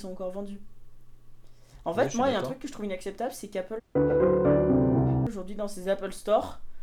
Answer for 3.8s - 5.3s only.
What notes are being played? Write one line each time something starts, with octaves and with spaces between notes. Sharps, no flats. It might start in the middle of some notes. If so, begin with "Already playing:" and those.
D2 B4
B4
F#3 C5
D2 D5
C3
C2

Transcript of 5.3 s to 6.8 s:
aujourd'hui, dans ses Apple Store.